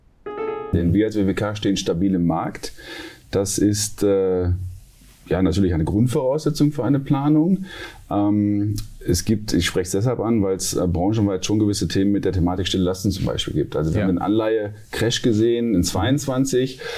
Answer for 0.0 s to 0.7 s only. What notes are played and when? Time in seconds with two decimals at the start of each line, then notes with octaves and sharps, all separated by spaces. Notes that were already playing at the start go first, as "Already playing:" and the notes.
0.26 G#4
0.38 A4
0.48 G#4